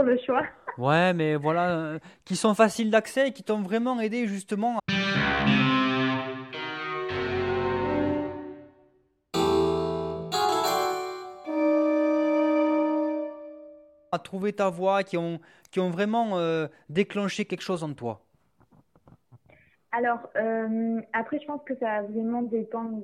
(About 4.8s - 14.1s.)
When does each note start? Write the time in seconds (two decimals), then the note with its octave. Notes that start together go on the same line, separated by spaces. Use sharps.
4.89 G3
5.15 C#2
5.47 C3
6.54 D#3 F#4
7.10 F#1 C3
7.77 D4
9.34 E2 E3 A3 G4
10.32 F4 F#4 G#4
10.49 E4 A4
10.64 F#4 D5 G5 C6
11.48 D#4 D5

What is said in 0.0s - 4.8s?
le choix. Ouais, mais voilà, euh, qui sont faciles d'accès et qui t'ont vraiment aidé justement